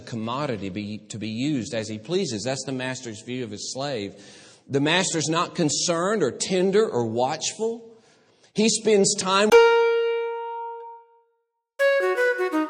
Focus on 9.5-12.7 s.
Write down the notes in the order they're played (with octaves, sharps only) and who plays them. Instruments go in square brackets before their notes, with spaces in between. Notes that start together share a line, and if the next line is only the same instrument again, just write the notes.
[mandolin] A#4
[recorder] C#5
F#4
B4
F#4
D#4